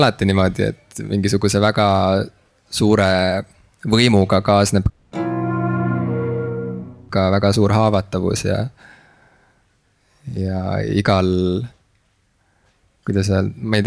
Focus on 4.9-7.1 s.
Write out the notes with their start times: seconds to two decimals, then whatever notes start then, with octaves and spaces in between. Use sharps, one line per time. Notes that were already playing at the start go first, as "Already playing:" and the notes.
5.13 B1 F#2 B2 E3 F4
6.06 A#4